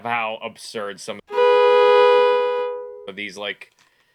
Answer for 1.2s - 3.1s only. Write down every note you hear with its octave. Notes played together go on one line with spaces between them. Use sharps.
G#4 B4